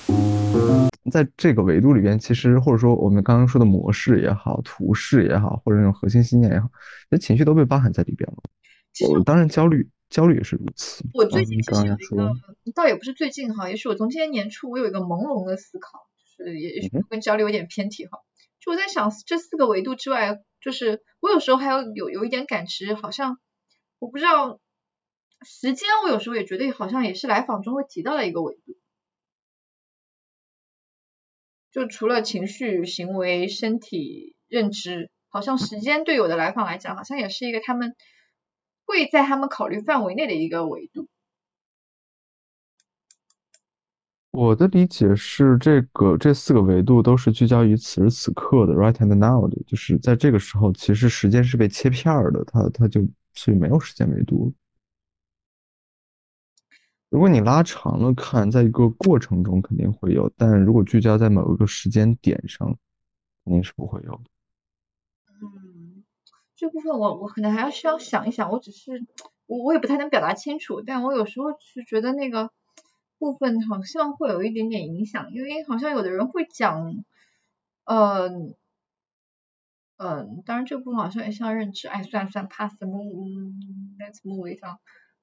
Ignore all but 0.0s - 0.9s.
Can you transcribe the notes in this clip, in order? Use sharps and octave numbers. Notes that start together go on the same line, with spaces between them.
G#2
A#2
C3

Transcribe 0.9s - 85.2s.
在这个维度里边，其实或者说我们刚刚说的模式也好，图式也好，或者那种核心信念也好，那情绪都被包含在里边了。我当然焦虑，焦虑也是如此。我最近刚刚说，倒也不是最近哈，也许我从今年年初，我有一个朦胧的思考，就是也许跟焦虑有点偏题哈。就我在想，这四个维度之外，就是我有时候还有有有一点感知，好像我不知道。时间，我有时候也觉得好像也是来访中会提到的一个维度，就除了情绪、行为、身体、认知，好像时间对有的来访来讲，好像也是一个他们会在他们考虑范围内的一个维度。我的理解是，这个这四个维度都是聚焦于此时此刻的 right and now 的，就是在这个时候，其实时间是被切片的，它它就 所以没有时间维度。如果你拉长了看，在一个过程中肯定会有，但如果聚焦在某一个时间点上，肯定是不会有的。嗯，这部分我我可能还要需要想一想，我只是我我也不太能表达清楚，但我有时候是觉得那个部分好像会有一点点影响，因为好像有的人会讲，嗯 嗯，当然这部分好像也像认知，哎，算了算了，pass move，let's move it on。